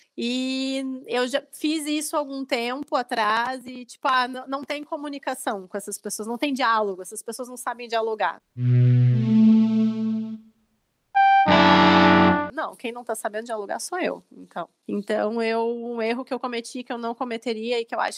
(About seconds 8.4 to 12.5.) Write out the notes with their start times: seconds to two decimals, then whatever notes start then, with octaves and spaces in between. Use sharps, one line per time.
8.55 B2
9.10 A3
11.16 G5
11.48 F#2 D4 E4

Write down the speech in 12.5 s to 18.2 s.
Não, quem não tá sabendo dialogar sou eu, então. Então, eu, um erro que eu cometi, que eu não cometeria e que eu acho